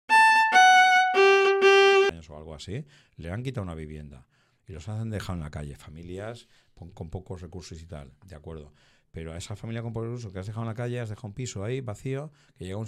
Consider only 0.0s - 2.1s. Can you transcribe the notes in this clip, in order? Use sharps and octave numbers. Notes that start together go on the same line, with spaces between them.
A5
F#5
G4
G4